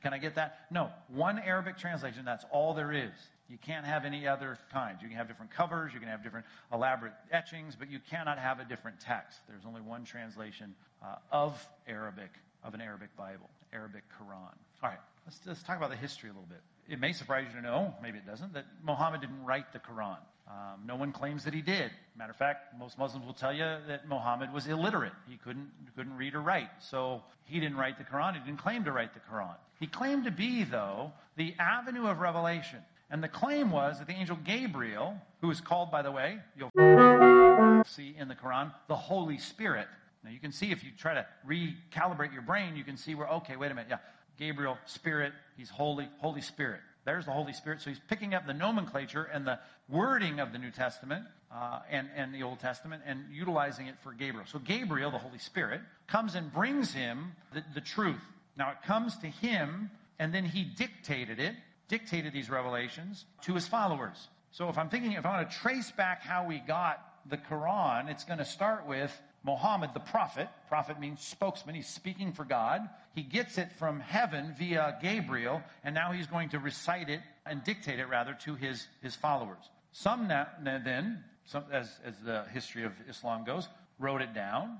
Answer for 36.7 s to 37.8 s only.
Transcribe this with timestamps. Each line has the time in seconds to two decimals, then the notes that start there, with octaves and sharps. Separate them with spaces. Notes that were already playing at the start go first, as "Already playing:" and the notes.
36.77 D#3 F#4
36.97 B3
37.20 F#4 F5
37.57 A3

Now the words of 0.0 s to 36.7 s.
Can I get that? No, one Arabic translation, that's all there is. You can't have any other kinds. You can have different covers, you can have different elaborate etchings, but you cannot have a different text. There's only one translation uh, of Arabic, of an Arabic Bible, Arabic Quran. All right, let's, let's talk about the history a little bit it may surprise you to know, maybe it doesn't, that Muhammad didn't write the Quran. Um, no one claims that he did. Matter of fact, most Muslims will tell you that Muhammad was illiterate. He couldn't, couldn't read or write. So he didn't write the Quran. He didn't claim to write the Quran. He claimed to be, though, the avenue of revelation. And the claim was that the angel Gabriel, who is called, by the way, you'll